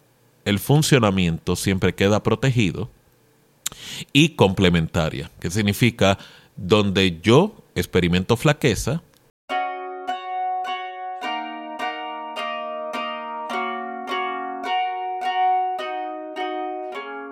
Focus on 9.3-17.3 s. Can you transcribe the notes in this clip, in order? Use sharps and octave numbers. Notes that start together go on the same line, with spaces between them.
C#4 F#4 D#5
F#4 C#5 F#5
F#4 C#5 F#5
A#3 D#4 A#4 F#5
A#3 D#4 A#4 F#5
A#3 D#4 A#4 D#5
A#3 D#4 A#4 D#5
A#3 C#4 F#4
A#3 C#4 F#4
F#4 A#4 F#5
F#4 A#4 F#5
D#4 F#4 D#5
D#4 F#4 D#5
A#3 C#4 G#4